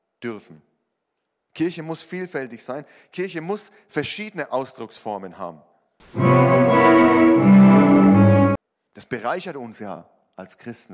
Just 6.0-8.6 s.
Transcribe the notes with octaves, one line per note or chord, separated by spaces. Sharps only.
C3 F3 B3 C#5
B3 E4 A#4 C#5
C3 E3 G3 D4 A4
G#2 C#4